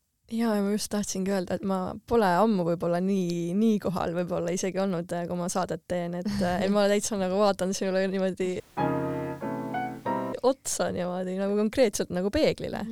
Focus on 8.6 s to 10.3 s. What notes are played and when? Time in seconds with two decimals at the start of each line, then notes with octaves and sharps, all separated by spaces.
8.77 F2 C#3 F3 A#3 D#4 G#5
9.41 C3 E3 A3 C#4
9.74 F#5
10.05 B2 G3 C4 E4 A#5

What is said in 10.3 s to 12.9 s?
otsa niimoodi nagu konkreetselt nagu peeglile mm.